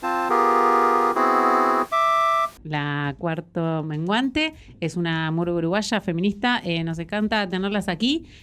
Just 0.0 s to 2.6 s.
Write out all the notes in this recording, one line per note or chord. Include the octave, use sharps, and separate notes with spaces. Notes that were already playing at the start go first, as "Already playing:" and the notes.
C4 F4 C5 A5
B3 F4 G4 G#4 A#4
B3 C4 E4 F#4 G#4
E5 D6